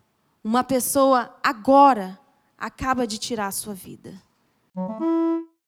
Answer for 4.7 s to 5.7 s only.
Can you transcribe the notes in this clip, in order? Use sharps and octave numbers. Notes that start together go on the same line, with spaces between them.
F#3
A3
E4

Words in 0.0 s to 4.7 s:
uma pessoa agora acaba de tirar a sua vida.